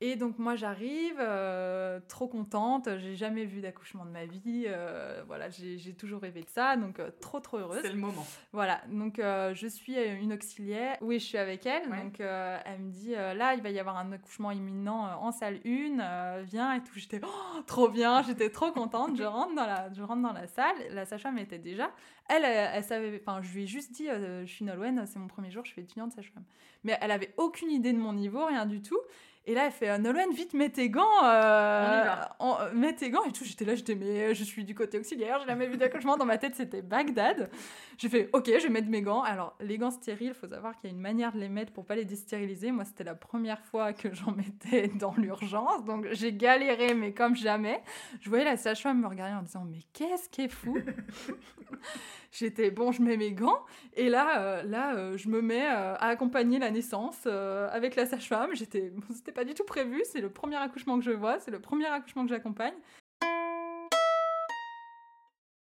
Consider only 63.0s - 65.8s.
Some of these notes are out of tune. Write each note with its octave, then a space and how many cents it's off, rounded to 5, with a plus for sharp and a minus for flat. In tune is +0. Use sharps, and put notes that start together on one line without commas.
E4 +40
E5 -10
A#5 +5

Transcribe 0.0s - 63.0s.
Et donc moi j'arrive, euh, trop contente, j'ai jamais vu d'accouchement de ma vie, euh, voilà, j'ai toujours rêvé de ça, donc euh, trop trop heureuse. C'est le moment. Voilà, donc je suis une auxiliaire. Oui, je suis avec elle. Ouais. Donc elle me dit là, il va y avoir un accouchement imminent en salle 1, euh, viens et tout. J'étais oh, trop bien, j'étais trop contente. Je rentre dans la, je rentre dans la salle. La sage-femme était déjà. Elle, elle, elle savait. Enfin, je lui ai juste dit, je suis Nolwenn, c'est mon premier jour, je suis étudiante sage-femme. Mais elle avait aucune idée de mon niveau, rien du tout. Et là, elle fait euh, Nolwenn, vite, mets tes gants. euh, On en- euh, mets tes gants et tout. J'étais là, j'étais, mais je suis du côté auxiliaire, j'ai jamais vu d'accouchement. Dans ma tête, c'était Bagdad. J'ai fait, ok, je vais mettre mes gants. Alors, les gants stériles, il faut savoir qu'il y a une manière de les mettre pour pas les destériliser. Moi, c'était la première fois que j'en mettais dans l'urgence. Donc, j'ai galéré, mais comme jamais. Je voyais la sage-femme me regarder en disant, mais qu'est-ce qui est fou J'étais, bon, je mets mes gants. Et là, euh, là euh, je me mets à accompagner la naissance avec la sage-femme. J'étais, c'était pas du tout prévu. C'est le premier accouchement que je vois. C'est le premier accouchement que j'accompagne.